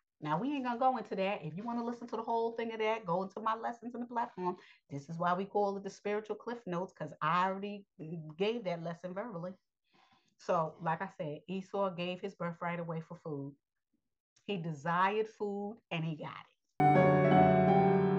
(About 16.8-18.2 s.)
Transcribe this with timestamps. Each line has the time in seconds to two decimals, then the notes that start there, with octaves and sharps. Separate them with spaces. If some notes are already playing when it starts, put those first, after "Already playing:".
Already playing: D3 G3 F#5
16.95 F#2 C#5
17.24 E5
17.31 F#2 F#5
17.67 G3 G5